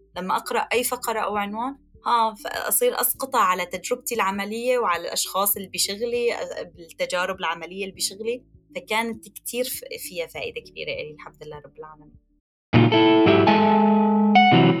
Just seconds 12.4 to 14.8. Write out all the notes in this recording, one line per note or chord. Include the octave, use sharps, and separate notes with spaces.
A#2 C#3 F#3 A#3 D#4 F4
E4 A4
G#2 F#3 E4 G4 E5
G#3 A4 E5 G#5 A5
F#5
C3 E3 F#3